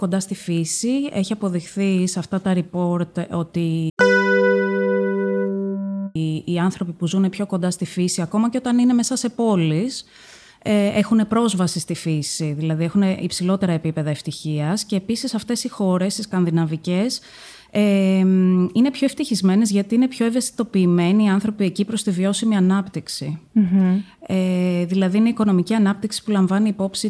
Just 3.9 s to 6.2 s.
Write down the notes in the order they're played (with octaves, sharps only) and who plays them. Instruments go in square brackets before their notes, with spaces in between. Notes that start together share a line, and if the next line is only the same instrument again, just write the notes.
[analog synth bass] G3 [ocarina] G4 [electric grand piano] B4 F#6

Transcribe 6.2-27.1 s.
οι άνθρωποι που ζουν πιο κοντά στη φύση, ακόμα και όταν είναι μέσα σε πόλεις, ε, έχουν πρόσβαση στη φύση, δηλαδή έχουν υψηλότερα επίπεδα ευτυχίας και επίσης αυτές οι χώρες, οι σκανδιναβικές, είναι πιο ευτυχισμένες γιατί είναι πιο ευαισθητοποιημένοι οι άνθρωποι εκεί προς τη βιώσιμη Ε, δηλαδή είναι η οικονομική ανάπτυξη που λαμβάνει υπόψη